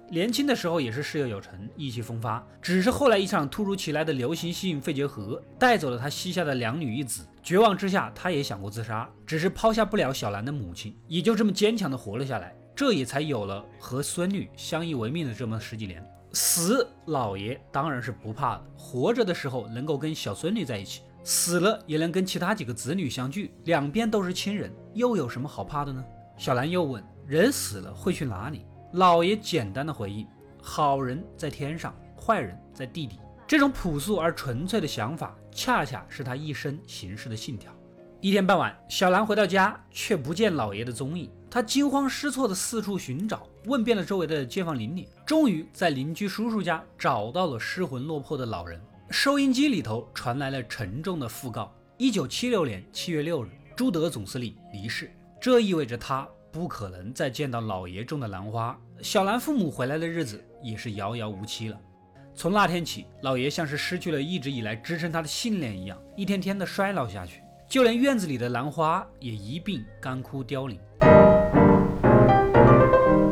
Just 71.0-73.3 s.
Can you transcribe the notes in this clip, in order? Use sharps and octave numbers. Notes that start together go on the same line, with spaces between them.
G1 F2 D3 G3 A#3 D#5
G1 F2 D3 G3 A#3
C2 A#2 G#3 C4
G4 G5
C2 A#2 G#3 C4 A#4 A#5
D5 D6
C5 C6
C5 C6
D#3 G3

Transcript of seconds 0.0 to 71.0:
年轻的时候也是事业有成、意气风发，只是后来一场突如其来的流行性肺结核带走了他膝下的两女一子。绝望之下，他也想过自杀，只是抛下不了小兰的母亲，也就这么坚强的活了下来。这也才有了和孙女相依为命的这么十几年。死，老爷当然是不怕的。活着的时候能够跟小孙女在一起，死了也能跟其他几个子女相聚，两边都是亲人，又有什么好怕的呢？小兰又问：人死了会去哪里？老爷简单的回应：“好人在天上，坏人在地底。”这种朴素而纯粹的想法，恰恰是他一生行事的信条。一天傍晚，小兰回到家，却不见老爷的踪影。她惊慌失措地四处寻找，问遍了周围的街坊邻里，终于在邻居叔叔家找到了失魂落魄的老人。收音机里头传来了沉重的讣告：一九七六年七月六日，朱德总司令离世。这意味着他。不可能再见到老爷种的兰花，小兰父母回来的日子也是遥遥无期了。从那天起，老爷像是失去了一直以来支撑他的信念一样，一天天的衰老下去，就连院子里的兰花也一并干枯凋零。